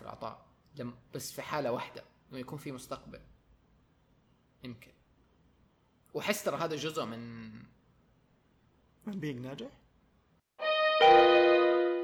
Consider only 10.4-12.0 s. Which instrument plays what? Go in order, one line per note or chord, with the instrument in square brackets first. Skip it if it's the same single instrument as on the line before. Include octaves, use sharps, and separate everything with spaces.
[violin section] D#5
[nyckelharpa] F4 B4 [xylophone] A#4 G5